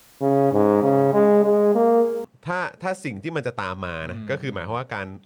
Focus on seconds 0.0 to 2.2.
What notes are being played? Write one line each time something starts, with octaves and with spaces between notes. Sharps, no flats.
C#3
G#2
C#3
G#3
G#3
A#3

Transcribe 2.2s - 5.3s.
ถ้าถ้าสิ่งที่มันจะตามมานะก็คือหมายความว่าการ